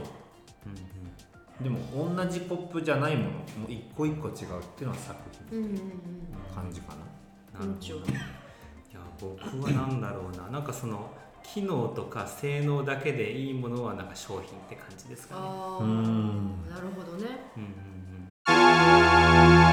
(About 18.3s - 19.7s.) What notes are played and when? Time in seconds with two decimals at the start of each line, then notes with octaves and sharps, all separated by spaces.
18.45 E2 F4 G#5 A5 C#6 F6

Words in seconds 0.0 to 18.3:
うんでも同じコップじゃないものもう一個一個違うっていうのは作品。うんうんうん。感じかな。なるほどいや僕はなんだろうな。なんかその機能とか性能だけでいいものはなんか商品って感じですかね。あうあん。なるほどね。うん